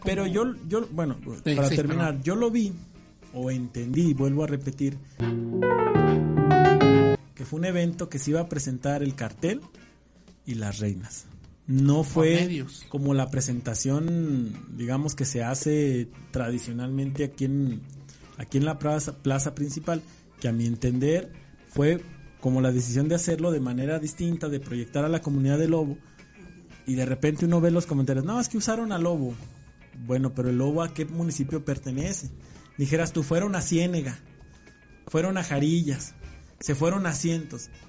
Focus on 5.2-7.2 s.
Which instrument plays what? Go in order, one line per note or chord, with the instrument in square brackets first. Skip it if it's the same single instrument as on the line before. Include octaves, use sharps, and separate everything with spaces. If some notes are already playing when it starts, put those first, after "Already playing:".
Already playing: [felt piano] A#2 F#3
F#3
[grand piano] B4
A#4
A4
G#4
[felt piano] D#2 [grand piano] G4
[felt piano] D3 [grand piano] G4
[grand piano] F#4
G4
[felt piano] A1 [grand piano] G#4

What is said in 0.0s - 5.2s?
Pero yo, yo, bueno, Sí, para sí, terminar, yo lo vi o entendí, vuelvo a repetir,